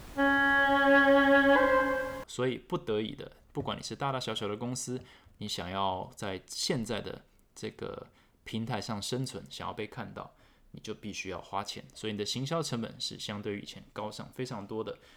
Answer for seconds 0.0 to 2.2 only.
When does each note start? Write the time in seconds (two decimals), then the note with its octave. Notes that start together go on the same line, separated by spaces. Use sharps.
0.18 C#4
1.56 C5